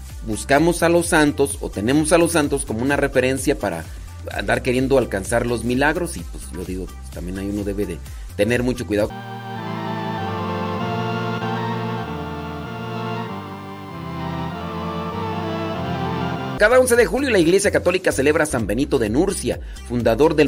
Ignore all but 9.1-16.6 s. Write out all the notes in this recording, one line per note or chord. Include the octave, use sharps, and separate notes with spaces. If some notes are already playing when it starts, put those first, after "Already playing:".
Already playing: A#2 G3 G5
A2 E3 G3 A5
C6
A#5
A5
G2 F3 A3 G5
D5
C5
C5
A#2 F3 A3 F5
A#2 F3 A3 G5
A#5
G5
E2 D3 A3 F5
A#2 F3 A3
E5
F5
A#5
G2 D3 G3 C6
E2 C3 E3 G3
A#5
F2 E3 A3 F5
D5
C5
D5
G2 E3 A3 A#4
A4
F4
E4
F2 C3 E3 G3 F4
F4
G4
A4
F5
C3 G3 F5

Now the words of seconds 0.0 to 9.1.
buscamos a los santos o tenemos a los santos como una referencia para andar queriendo alcanzar los milagros y pues lo digo, pues, también ahí uno debe de tener mucho cuidado.